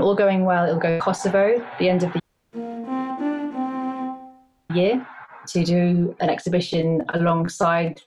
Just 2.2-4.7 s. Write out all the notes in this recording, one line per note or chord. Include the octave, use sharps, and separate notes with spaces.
A#3
C4
D4
C4